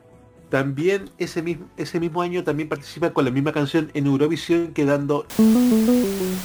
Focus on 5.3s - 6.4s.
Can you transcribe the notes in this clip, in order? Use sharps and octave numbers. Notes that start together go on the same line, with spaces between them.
A3
B3
A3
B3
G3
F#3